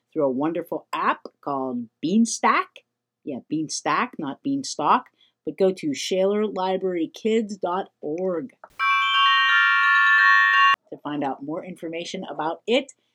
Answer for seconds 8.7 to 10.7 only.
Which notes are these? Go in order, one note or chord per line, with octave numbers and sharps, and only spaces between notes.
C#6 E6 G6 D7
E7
G7
C#6 E6 G6 F7
A#6
G6
D6 F6 A6
D6 F6 A6
A6
A6
C#6 G6 A#6
C#6 G6 F7